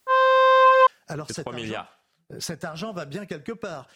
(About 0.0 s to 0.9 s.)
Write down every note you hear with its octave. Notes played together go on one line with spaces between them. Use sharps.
C5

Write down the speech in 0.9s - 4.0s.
Alors, c'est 3 milliards cet argent va bien quelque part.